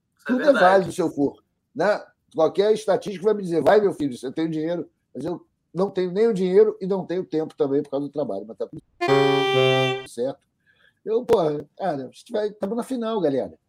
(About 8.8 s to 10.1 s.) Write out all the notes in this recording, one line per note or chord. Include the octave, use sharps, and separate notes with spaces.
F4
C#3 G4
C3